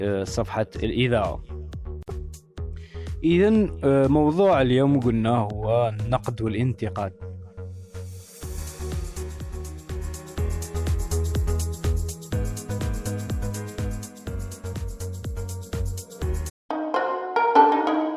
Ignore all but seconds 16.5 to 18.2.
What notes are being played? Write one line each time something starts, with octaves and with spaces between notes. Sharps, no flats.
D#4
F#4 C5
A#4
D4 G4 A4
D#4
D#4 E4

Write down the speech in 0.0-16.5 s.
آه، صفحة الإذاعة. إذا موضوع اليوم قلنا هو النقد والانتقاد